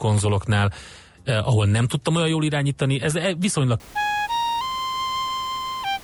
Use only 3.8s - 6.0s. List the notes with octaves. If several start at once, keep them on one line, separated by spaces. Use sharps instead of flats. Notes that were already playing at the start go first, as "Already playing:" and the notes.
G#5
A#5
C6
G5